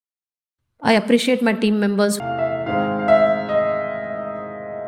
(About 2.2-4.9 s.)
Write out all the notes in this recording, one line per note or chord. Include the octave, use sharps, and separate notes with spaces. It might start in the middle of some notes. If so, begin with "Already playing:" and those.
Already playing: E2 C3 A3 F5
E5
G#2 D#3 G#3 C4 F5
F5
E5
D#5